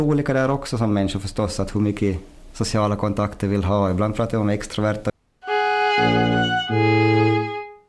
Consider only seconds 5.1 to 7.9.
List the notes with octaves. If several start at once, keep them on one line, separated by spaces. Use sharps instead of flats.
G#4 F#5
A#1
F#5
A2 G#4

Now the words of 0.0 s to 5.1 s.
olika där också som människor förstås, att hur mycket sociala kontakter vi vill ha. Ibland pratar vi om extroverta